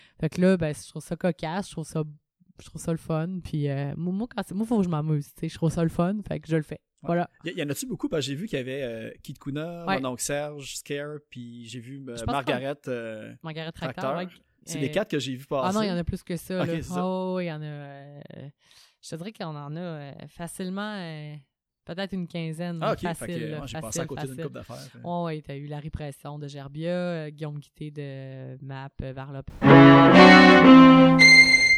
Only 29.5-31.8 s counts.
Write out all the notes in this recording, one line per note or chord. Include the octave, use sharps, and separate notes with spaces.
C#3 E3
F#3 C4 D4 F#4
E3 C4
C7